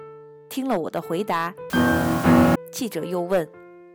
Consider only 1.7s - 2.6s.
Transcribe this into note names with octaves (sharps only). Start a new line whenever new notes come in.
F#1 E2 B2 F#3 G6
F#1 E2 B2 F#3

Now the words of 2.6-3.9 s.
记者又问